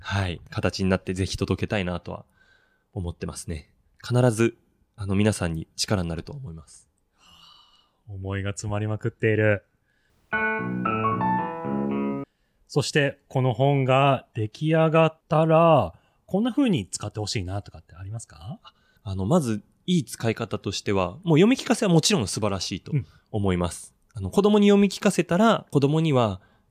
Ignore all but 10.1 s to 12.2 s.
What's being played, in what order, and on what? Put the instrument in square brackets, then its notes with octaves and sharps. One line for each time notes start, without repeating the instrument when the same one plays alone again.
[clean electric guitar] A3 [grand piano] F#6
[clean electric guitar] B1
[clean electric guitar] A2 [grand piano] E6
[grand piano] C#6
[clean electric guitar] B1
[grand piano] A5
[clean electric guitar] E3
C#2
C#3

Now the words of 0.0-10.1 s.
はい、形になってぜひ届けたいなとは思ってますね。必ず、あの、皆さんに力になると思います。思いが詰まりまくっている。